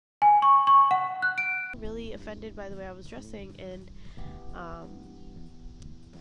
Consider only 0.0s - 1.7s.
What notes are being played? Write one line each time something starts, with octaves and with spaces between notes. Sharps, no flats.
G#5
C#6
C#6
F#5
F#6
D7